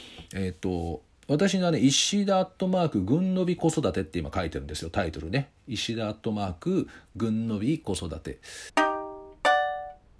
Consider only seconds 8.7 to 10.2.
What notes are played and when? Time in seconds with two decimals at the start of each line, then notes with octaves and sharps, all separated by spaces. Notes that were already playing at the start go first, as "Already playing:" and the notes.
8.77 D#4 G4
9.45 D5 F#5